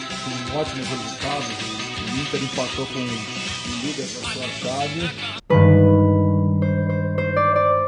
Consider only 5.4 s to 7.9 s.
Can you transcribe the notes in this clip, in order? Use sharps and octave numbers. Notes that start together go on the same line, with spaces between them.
G2 D#3 G#3 B4
C5
C5
C5
D5
D5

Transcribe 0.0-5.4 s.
com ótimos resultados. O Inter empatou com o líder da sua chave,